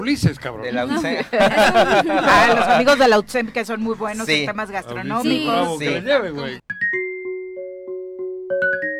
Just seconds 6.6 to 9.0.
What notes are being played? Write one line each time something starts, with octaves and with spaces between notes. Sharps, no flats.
G#6
A#6
F#4 C7
F#4
C#5
F#4
F#4
C#5
F#6
G#6
D#4 A#6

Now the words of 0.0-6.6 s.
Ulises, cabrón. de la UCE. Ah, los amigos de la UTSEM que son muy buenos Sí. en temas gastronómicos. bravo, Sí. que le lleve, güey.